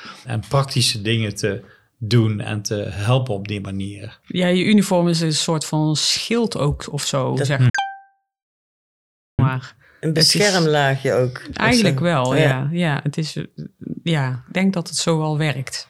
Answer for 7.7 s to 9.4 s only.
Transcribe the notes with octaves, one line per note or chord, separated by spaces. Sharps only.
G5 G6